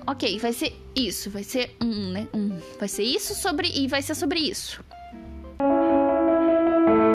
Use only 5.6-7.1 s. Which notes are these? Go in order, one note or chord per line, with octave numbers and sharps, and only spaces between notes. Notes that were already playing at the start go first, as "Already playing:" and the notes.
Already playing: C#4
E4
C#4
E4
E4
E4
E4
A3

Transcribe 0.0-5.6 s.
ok, vai ser isso, vai ser um, né? Um, vai ser isso sobre. E vai ser sobre isso